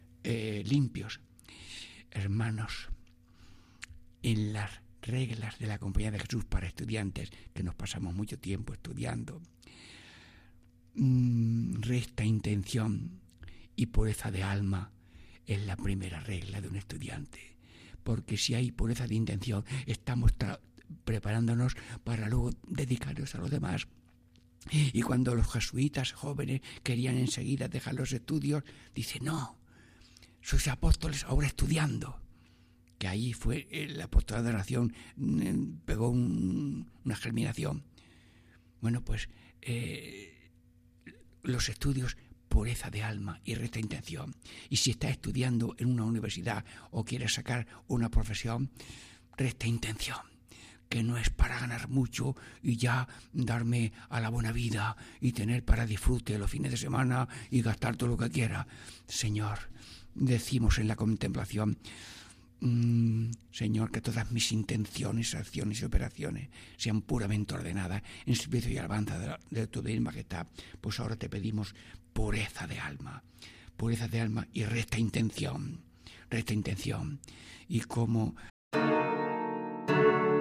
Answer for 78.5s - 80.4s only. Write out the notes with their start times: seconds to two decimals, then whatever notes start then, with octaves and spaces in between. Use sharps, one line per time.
78.73 D3 F#3 A#3 D#4 A4
79.88 D3 F#3 A3 D4 A4